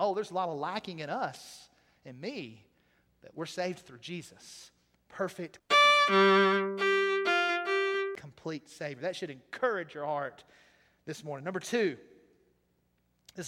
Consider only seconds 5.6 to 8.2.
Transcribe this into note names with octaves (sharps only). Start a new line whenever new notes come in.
D5
G3
G4
F4
G4